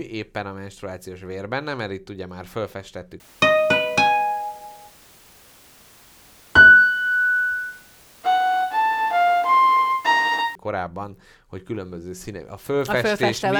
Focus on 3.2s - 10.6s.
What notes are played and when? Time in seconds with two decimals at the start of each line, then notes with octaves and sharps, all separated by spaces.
3.42 D#5
3.70 B4
3.97 G#5
6.55 F#6
8.25 F#5
8.72 A5
9.12 F5
9.45 C6
10.05 A#5